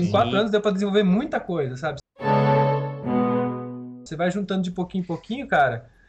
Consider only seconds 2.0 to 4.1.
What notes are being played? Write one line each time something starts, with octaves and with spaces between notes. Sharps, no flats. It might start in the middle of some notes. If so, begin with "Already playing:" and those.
C#3 G#3 B3 D4 A4 C#5
B2 G#3 B3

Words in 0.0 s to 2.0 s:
em quatro anos deu pra desenvolver muita coisa, sabe?